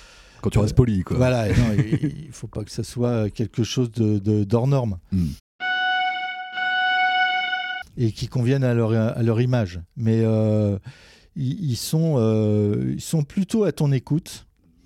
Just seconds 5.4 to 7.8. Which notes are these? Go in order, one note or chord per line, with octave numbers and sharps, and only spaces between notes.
F#5
F#5